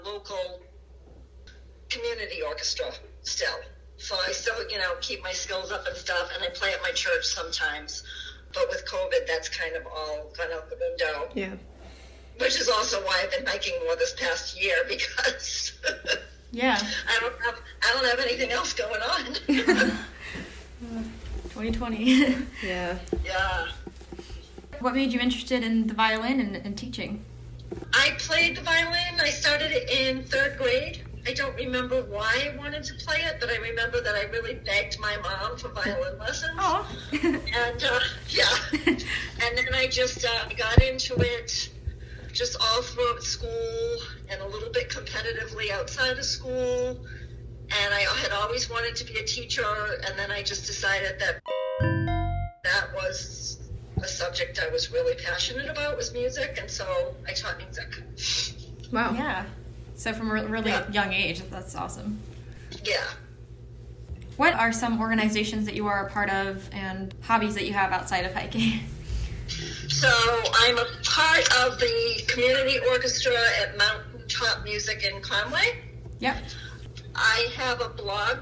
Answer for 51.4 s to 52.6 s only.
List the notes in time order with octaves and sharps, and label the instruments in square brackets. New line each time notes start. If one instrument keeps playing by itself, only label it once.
[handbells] C5 D#5 B5
[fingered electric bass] G2 A#2 C#3 [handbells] E4 G6
[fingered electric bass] F#1 [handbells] F5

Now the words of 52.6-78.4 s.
that was a subject I was really passionate about was music, and so I taught music. Wow. Yeah. So from a really Yeah. young age, that's awesome. Yeah. What are some organizations that you are a part of and hobbies that you have outside of hiking? So I'm a part of the community orchestra at Mountain Top Music in Conway. Yep. I have a blog